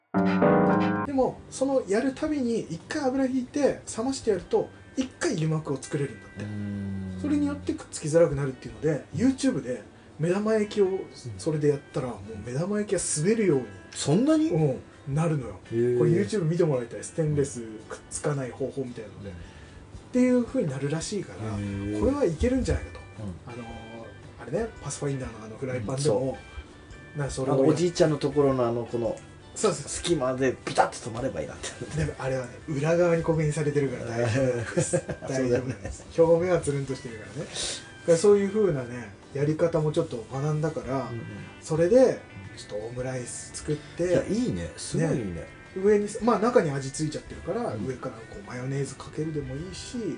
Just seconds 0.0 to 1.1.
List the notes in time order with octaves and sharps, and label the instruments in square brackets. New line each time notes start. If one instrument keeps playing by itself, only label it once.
[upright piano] G2 [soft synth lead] F#3
[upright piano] D#3 G#3 B3 D4
G#2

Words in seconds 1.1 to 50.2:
でもそのやるたびに一回油引いて冷ましてやると一回油膜を作れるんだって、うん。それによってくっつきづらくなるっていうので YouTube で 目玉焼きをそれでやったらもう目玉焼きが滑るようそんなに、に、うん、なるのよ。これ YouTube 見てもらいたい。ステンレスくっつかない方法みたいなので、っていう風になるらしいからこれはいけるんじゃないかと。うん。あのーあれねパスファインダーのあのフライパンでうん。も、なそれおじいちゃんのところのあのこのそうそう。隙間でピタッと止まればいいなって。でもあれはね裏側に刻印されてるから大丈夫なんです。大丈夫なんです。表面はつるんとしてるからね。そういう風なねやり方もちょっと学んだから、それでちょっとオムライス作っいやていいね。すごいね。上にまあ中に味ついちゃってるから、うん上からこうマヨネーズかけるでもいいし、